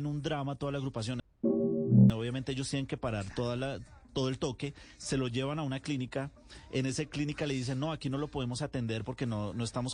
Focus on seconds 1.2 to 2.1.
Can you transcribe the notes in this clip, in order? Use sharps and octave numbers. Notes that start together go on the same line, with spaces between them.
A#3 E4 G4 C#5
B2 G3 A#3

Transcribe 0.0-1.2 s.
en un drama toda la agrupación.